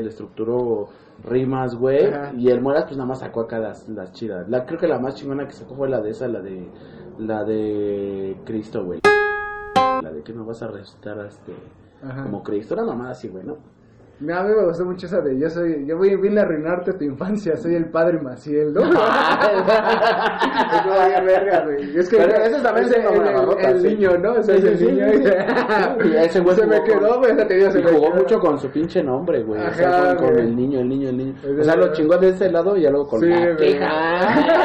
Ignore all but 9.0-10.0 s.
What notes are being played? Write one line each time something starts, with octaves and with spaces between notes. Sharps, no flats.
G#4
C4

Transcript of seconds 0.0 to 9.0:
Le estructuró rimas, güey. Y el Muelas, pues, nada más sacó acá las, las chidas. La, creo que la más chingona que sacó fue la de esa, la de, la de Cristo, güey.